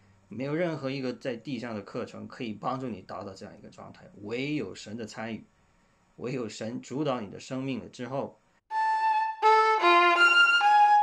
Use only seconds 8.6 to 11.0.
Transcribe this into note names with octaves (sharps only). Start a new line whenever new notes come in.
A5
A4
F4
F6
G#5